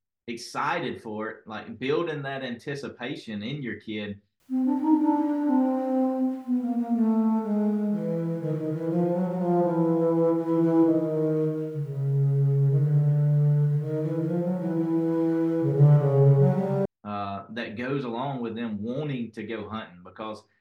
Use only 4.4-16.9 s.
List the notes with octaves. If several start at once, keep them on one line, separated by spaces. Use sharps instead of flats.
C4
D4
D4
D#4
C#4
D4
C4
B3
A#3
A#3
A3
G#3
E3
D#3
E3
D#3
E3
F3
F#3
F#3
F3
E3
E3
E3
D#3
D3
C#3
D#3
D3
D3
D#3
E3
E3
F3
F#3
E3
E3
C#3
D3
C#3
C#3
F#3
G3